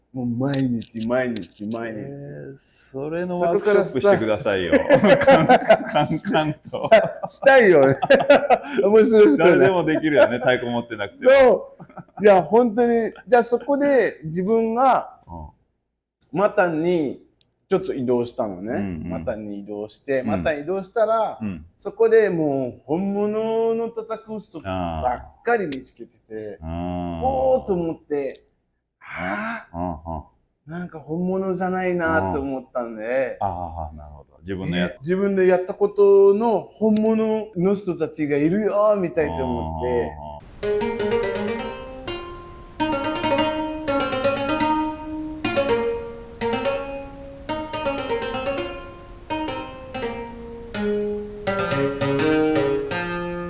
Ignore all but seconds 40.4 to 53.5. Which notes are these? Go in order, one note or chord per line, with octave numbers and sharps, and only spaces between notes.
G#3
A#3
G#3
A#3
G3
G#3
A#3
C4
F4
D#4
C#4
D#4
F4
D#4
C#4
D#4
C#4
C4
C4
C#4
C#4
D#4
D#4
F4
C#4
A#3
A#3
C4
C#4
D#4
D#4
C#4
C4
A#3
C4
C4
C#4
F4
D#4
C4
C4
A#3
G#3
G3
F3
C#3
C#3
D#3
C#3
F3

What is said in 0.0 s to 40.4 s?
もう毎日、毎日、毎日。えーそれのそワークショップ してくださいよ。カンカンカンと。したいよね。面白い誰でもできるよね、太鼓持ってなくても。そう。いや、本当に、じゃあそこで自分がうんマタンにちょっと移動したのね。うんうんマタンに移動して、うんマタン移動したら、うん。そこでもう本物の叩く人ばあっかり見つけてて、あ。おーと思って、なんか本物じゃないなと思ったんで、ああ、なるほど。自分のやえ自分でやったことの本物の人たちがいるよみたいと思って、